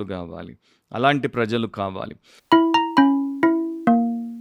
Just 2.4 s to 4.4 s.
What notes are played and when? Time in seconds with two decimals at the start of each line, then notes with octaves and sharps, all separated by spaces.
2.52 E4 B5
2.74 A#5
2.97 C#4 B5
3.43 E4
3.87 A#3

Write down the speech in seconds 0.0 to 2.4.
కావాలి. అలాంటి ప్రజలు కావాలి.